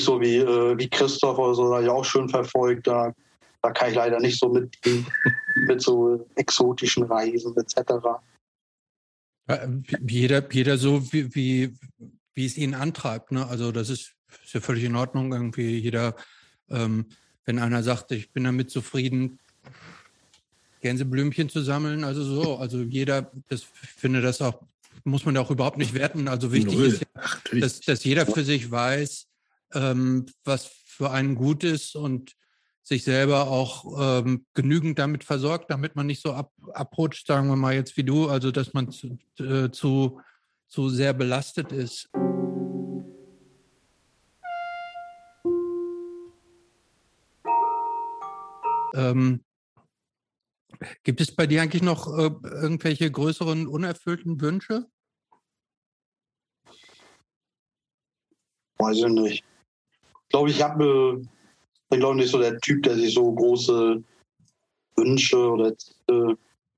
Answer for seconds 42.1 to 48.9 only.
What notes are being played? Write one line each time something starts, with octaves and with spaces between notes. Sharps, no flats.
C#3 F#3 C4 C#4 F#4 G4
F5
F4
E4 F4 A4 F5 G5 A#5
G4 A4 A#4
G5 D6
A4 A#4 A#5 B5